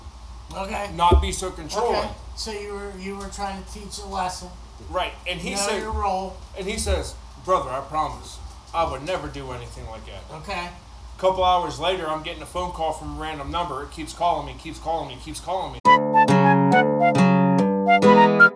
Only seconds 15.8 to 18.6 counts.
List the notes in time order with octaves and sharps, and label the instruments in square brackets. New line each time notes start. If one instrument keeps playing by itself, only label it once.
[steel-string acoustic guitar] D2 [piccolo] B5
[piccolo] A5
[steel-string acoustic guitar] C#3 F#3
[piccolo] G#5
[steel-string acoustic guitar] D2 [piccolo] F#5
[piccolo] F5
[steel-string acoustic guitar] C#3 F#3
G2
[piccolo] F5
[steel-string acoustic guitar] E3 G#3 B3 [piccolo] B5
[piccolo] A#5
F6